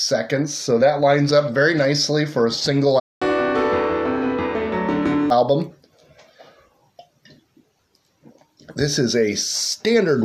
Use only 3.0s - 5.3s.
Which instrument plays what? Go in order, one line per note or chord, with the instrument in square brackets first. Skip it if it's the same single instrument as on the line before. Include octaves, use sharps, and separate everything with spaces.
[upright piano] E3 [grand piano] D4 F#4
[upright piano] C3
[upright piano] B3 [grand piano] F#4 A4
[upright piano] E2
E3
C3
B3
E2
A3
F#3
D3
D3